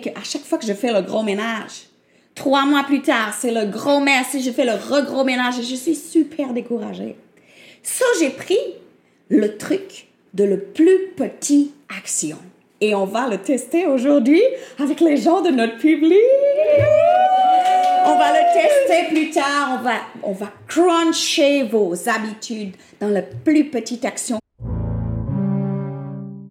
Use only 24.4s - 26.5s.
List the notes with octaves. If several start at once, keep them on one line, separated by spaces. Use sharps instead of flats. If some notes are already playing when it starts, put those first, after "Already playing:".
A1 E2
C#3 G3